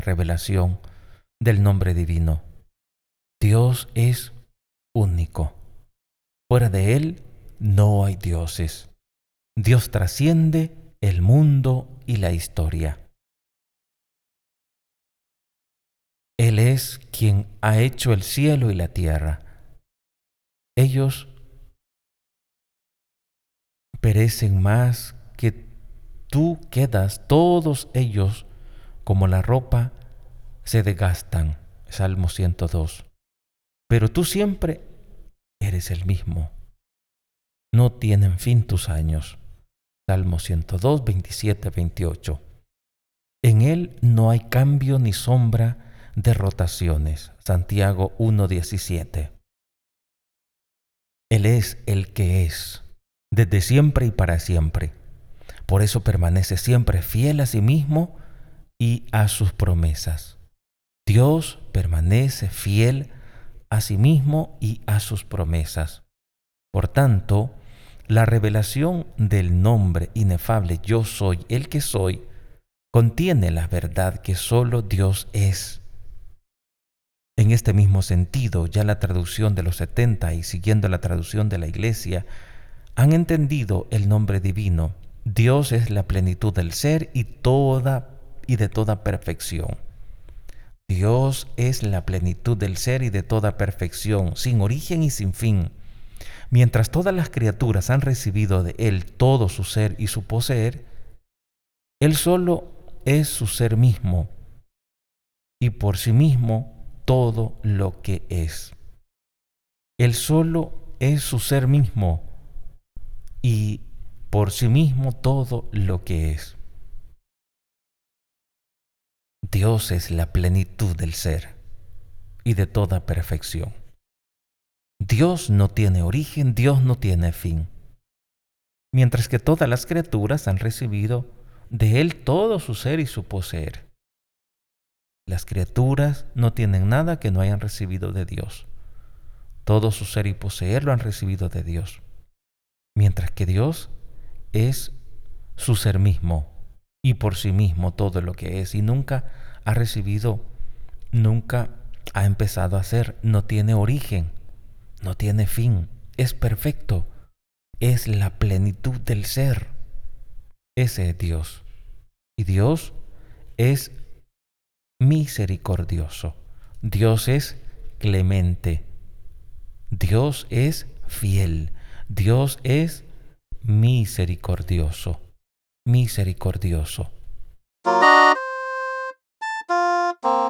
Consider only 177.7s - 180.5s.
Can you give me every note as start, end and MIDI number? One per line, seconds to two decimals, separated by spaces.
177.86 178.01 54
177.86 178.01 58
177.86 178.01 65
178.02 178.32 62
178.02 178.32 66
178.02 178.32 75
178.02 178.32 82
178.36 179.10 72
179.42 179.60 81
179.69 180.10 65
180.24 180.47 58
180.24 180.47 60